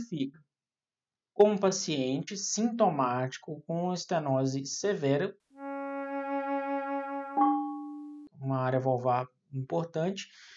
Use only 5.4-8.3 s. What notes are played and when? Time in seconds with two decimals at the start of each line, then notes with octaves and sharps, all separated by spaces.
5.53 C#4
7.37 D4 C#6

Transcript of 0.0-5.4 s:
fica? Com um paciente sintomático com estenose severa,